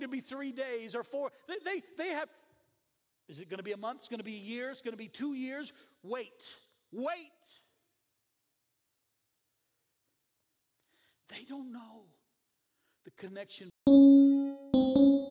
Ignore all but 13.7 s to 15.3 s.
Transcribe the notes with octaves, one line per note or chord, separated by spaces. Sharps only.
C#4
C4
C#4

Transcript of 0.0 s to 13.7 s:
to be three days or four. They, they, they have, is it going to be a month? It's going to be a year? It's going to be two years? Wait, wait. They don't know the connection